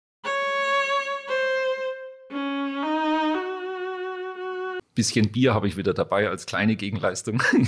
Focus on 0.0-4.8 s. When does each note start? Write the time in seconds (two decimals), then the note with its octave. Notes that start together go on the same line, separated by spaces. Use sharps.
0.25 C#5
1.28 C5
2.32 C#4
2.83 D#4
3.34 F#4
4.38 F#4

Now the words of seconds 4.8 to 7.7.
bisschen Bier habe ich wieder dabei als kleine Gegenleistung.